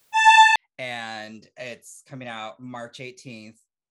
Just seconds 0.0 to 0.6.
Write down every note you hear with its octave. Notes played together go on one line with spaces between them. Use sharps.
A5